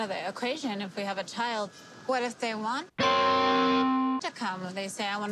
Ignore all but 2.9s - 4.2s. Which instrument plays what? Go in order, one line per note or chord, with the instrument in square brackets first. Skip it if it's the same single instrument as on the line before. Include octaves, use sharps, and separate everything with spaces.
[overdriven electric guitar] C4 G5 [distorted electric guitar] A#4 C#5 [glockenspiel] C6 A6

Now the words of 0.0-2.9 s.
of the equation if we have a child. What if they want